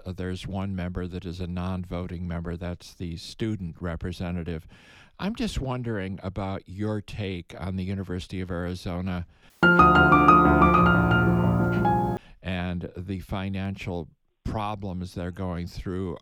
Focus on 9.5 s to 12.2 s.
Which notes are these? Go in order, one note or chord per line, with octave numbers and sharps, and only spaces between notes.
F3 F6
D2 D#6
D2 F6
D3 D6
F3 D#6
D2
F3 D6
A#1 D#6
F6
A#1
A#2 F6
F3
A#1
F3
C2
G#5